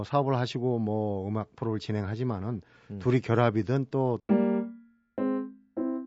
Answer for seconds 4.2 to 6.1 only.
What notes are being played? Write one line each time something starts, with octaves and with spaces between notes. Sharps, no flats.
G3 A#3
G#3 C4
C4 E4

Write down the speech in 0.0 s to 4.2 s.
사업을 하시고 뭐 음악 프로를 진행하지만은 음. 둘이 결합이든 또